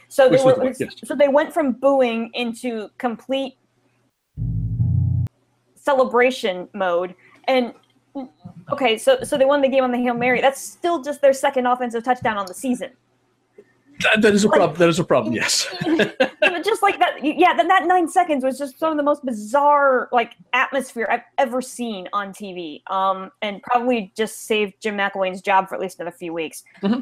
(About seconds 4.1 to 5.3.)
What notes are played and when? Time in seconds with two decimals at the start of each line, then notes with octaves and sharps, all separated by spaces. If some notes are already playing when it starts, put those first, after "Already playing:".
4.37 G#1 A#2 E3
4.78 F#2 B2 D3 E3